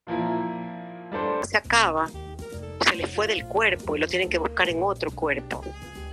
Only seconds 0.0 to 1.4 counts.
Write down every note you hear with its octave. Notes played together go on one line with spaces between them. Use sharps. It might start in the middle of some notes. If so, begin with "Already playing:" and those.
A#2 F3 A#3 E4
G3 D4 A4 C5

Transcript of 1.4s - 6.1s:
se acaba, se les fue del cuerpo y lo tienen que buscar en otro cuerpo.